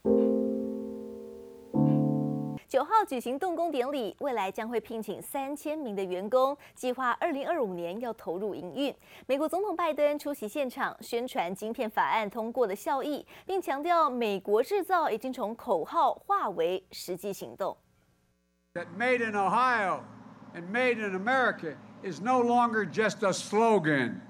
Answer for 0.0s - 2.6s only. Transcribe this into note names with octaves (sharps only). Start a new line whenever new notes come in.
A3 C4 G4 A#4
D3 A3 C4 E4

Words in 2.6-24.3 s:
九号举行动工典礼，未来将会聘请三千名的员工，计划二零二五年要投入营运。美国总统拜登出席现场，宣传晶片法案通过的效益，并强调美国制造已经从口号化为实际行动。That made in Ohio and made in America is no longer just a slogan.